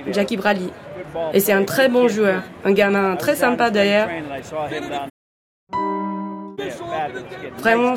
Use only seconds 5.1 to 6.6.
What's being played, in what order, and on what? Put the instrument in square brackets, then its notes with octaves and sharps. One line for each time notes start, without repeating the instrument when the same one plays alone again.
[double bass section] G3 [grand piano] D#4 B5